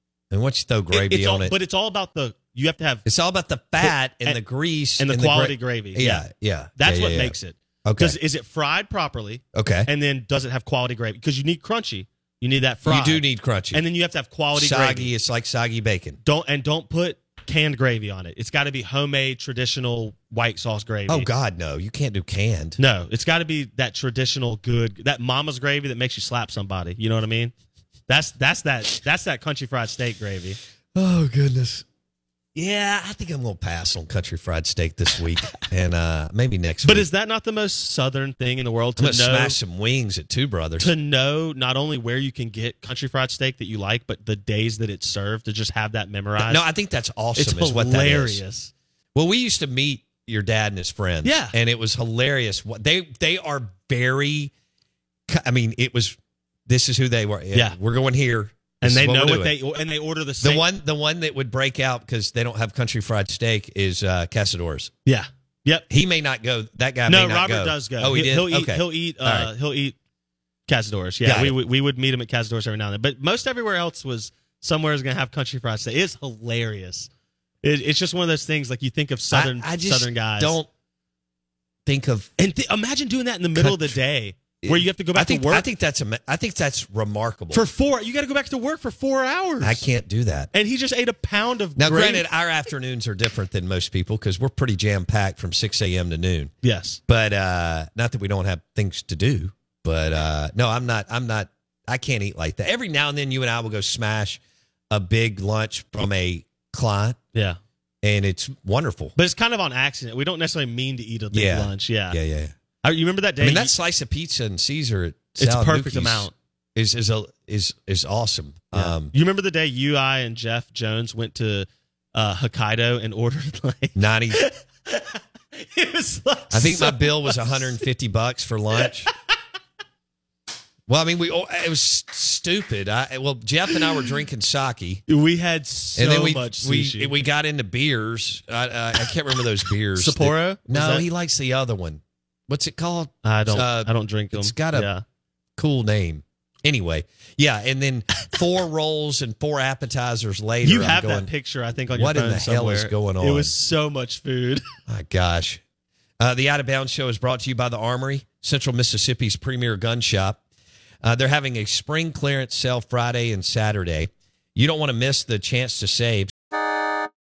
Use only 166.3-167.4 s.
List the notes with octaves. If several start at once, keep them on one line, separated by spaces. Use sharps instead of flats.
D#4 G#4 D5 F#5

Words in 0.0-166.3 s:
And once you throw gravy it's on all, it, but it's all about the you have to have it's all about the fat and, and- the grease and the gra- quality gravy. Yeah, yeah. That's yeah, what yeah, yeah. makes it. Okay. Does is it fried properly? Okay. And then does it have quality gravy? Because you need crunchy. You need that fried. You do need crunchy. And then you have to have quality soggy. gravy. It's like soggy bacon. Don't and don't put canned gravy on it. It's got to be homemade traditional white sauce gravy. Oh God, no! You can't do canned. No, it's got to be that traditional good that mama's gravy that makes you slap somebody. You know what I mean? That's that's that that's that country fried steak gravy. Oh goodness. Yeah, I think I'm gonna pass on country fried steak this week, and uh maybe next But week. is that not the most southern thing in the world to know smash some wings at Two Brothers. to know not only where you can get country fried steak that you like, but the days that it's served to just have that memorized? no, I think that's awesome. it's is what that is. hilarious. Well, we used to meet your dad and his friends. Yeah. and it was hilarious. What they they are very. I mean, it was. This is who they were. Yeah. we're going here, And they know what they and they order the The one, the one that would break out because they don't have country fried steak is uh, Cazadores. yeah, yep. He may not go. That guy. No, may not Robert go. does go. Oh, he He'll- did. He'll eat. okay. He'll eat. Uh, right. He'll eat Cazadores. Yeah, Got we it. we would meet him at Cazadores every now and then. But most everywhere else was somewhere is going to have country fried steak. It's hilarious. It, it's just one of those things like you think of southern I, I just southern guys. Don't think of. and th- imagine doing that in the middle of the day where you have to go back I think. to work I think that's. I think that's remarkable. for four. You got to go back to work for four hours. I can't do that. And he just ate a pound of Now, gravy. granted, our afternoons are different than most people because we're pretty jam packed from six a.m. to noon. yes. But uh, not that we don't have things to do. But uh, no, I'm not. I'm not. I can't eat like that. Every now and then, you and I will go smash a big lunch from a client, Yeah. and it's wonderful. But it's kind of on accident. We don't necessarily mean to eat a big Yeah. lunch. Yeah. Yeah, yeah. I- you remember that day? I mean, that slice of pizza and Caesar. At it's a Sal perfect Mookie's amount. Is is a, is is awesome. Yeah. Um, you remember the day you, I, and Jeff Jones went to uh, Hokkaido and ordered like ninety. it was like I think so- my bill was 150 bucks for lunch. Well, I mean, we oh, it was stupid. I well, Jeff and I were drinking sake, we had so and then we much sushi. we got into beers. I, I, I can't remember those beers. Sapporo? That- no, that- he likes the other one. What's it called? I don't. uh, I don't drink them. it's got a- yeah. Cool name. Anyway, yeah, and then four rolls and four appetizers later. You have going, that picture, I think, on your what in phone the hell is somewhere. going It was so much food. My gosh. Uh, the Out of Bounds Show is brought to you by the Armory, Central Mississippi's premier gun shop. Uh, they're having a spring clearance sale Friday and Saturday. You don't want to miss the chance to save.